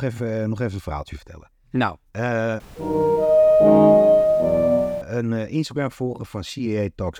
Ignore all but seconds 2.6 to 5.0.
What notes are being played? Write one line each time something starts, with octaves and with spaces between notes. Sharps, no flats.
G2 D#3 F#3 A#4
D#5
F#2 D#3 G#3
E2 B2 F#3 D5